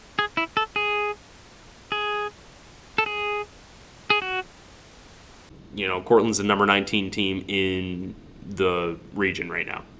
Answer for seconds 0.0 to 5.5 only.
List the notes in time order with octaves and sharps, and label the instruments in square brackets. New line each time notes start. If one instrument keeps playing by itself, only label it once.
[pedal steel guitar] G#4
E4
A4
G#4
G#4
A4
G#4
G#4
F#4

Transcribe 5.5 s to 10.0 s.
you know, Cortland's the number 19 team in the region right now.